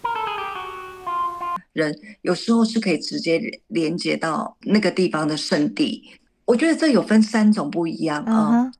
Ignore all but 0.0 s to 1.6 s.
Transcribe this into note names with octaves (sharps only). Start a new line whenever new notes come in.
A#4
A4
G#4
G4
F#4
F4
F4